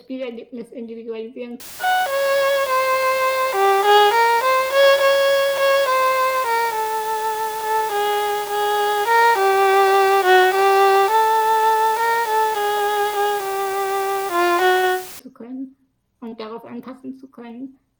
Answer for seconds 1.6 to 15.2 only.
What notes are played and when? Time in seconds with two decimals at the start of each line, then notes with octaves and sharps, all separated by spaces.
1.81 F#5
2.10 C#5
2.69 C5
3.55 G4
3.85 G#4
4.14 A#4
4.44 C5
4.73 C#5
5.02 C#5
5.60 C#5
5.89 C5
6.47 A#4
6.76 A4
7.64 A4
7.92 G#4
8.50 G#4
9.08 A#4
9.38 G4
10.25 F#4
10.55 G4
11.12 A4
11.99 A#4
12.28 A4
12.57 G#4
13.16 G#4
13.44 G4
14.32 F4
14.61 F#4